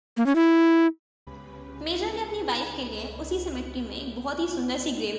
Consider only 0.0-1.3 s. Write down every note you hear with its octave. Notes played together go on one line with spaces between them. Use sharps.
A#3
C#4
E4